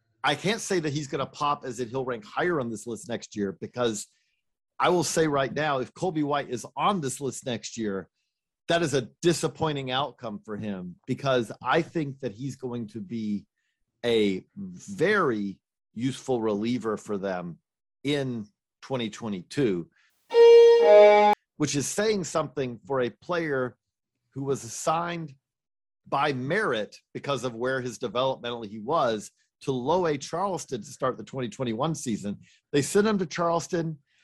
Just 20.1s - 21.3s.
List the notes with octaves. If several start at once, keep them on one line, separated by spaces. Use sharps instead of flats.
A#4
G#3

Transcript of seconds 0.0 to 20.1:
I can't say that he's going to pop as if he'll rank higher on this list next year because I will say right now, if Colby White is on this list next year, that is a disappointing outcome for him because I think that he's going to be a very useful reliever for them in 2022,